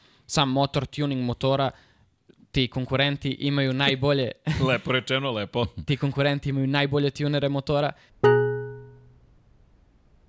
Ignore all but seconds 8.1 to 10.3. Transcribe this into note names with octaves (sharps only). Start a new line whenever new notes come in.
B2 G#4 A#5 F#6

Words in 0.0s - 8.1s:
Sam motor, tuning motora, ti konkurenti imaju najbolje... lepo rečeno, lepo. ti konkurenti imaju najbolje tunere motora